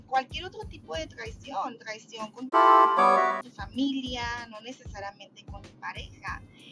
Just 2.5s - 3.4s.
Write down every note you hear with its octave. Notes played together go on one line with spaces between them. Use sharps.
E4 F4 G4 A4
G3 B3 C#5 D6
F#4 E5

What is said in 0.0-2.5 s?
cualquier otro tipo de traición, traición con